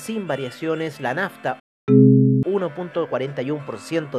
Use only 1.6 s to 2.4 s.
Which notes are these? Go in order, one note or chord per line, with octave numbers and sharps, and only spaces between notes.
C3 G#3 C4 G#4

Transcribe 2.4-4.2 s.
1.41%